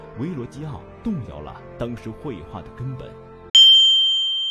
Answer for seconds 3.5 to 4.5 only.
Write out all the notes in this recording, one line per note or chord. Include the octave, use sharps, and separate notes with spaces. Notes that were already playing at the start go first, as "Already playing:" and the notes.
G7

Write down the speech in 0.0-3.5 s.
维罗基奥，动摇了当时绘画的根本。